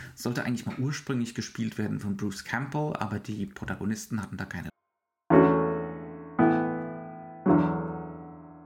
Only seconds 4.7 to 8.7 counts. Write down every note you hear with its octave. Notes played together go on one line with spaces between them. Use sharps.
E2 D3 A3 C#4 F#4
A2 E3 B3 E4
E2 D3 F#3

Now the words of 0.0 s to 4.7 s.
Sollte eigentlich mal ursprünglich gespielt werden von Bruce Campbell, aber die Protagonisten hatten da keine